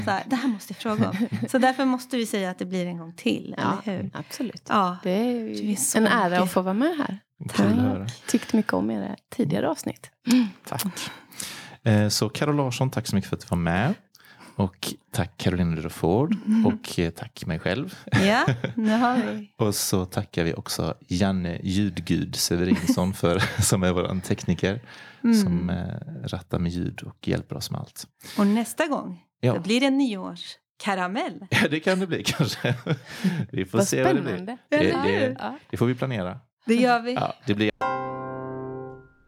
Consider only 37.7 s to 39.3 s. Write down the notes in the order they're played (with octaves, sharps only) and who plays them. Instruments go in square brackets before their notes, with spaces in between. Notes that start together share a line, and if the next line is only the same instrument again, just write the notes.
[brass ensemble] G1 C3 [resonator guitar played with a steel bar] C5 [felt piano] G5 B5 F6